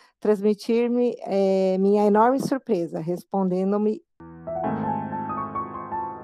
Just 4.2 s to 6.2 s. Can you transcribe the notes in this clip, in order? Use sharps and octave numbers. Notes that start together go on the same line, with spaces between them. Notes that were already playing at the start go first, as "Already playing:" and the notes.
Already playing: E2
E5
F#5
G#2 D#3 A3 C4 G#5
A5
G#5
A5
D#6
C#6
C#6
C6
A5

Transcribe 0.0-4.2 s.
transmitir-me é, minha enorme surpresa, respondendo-me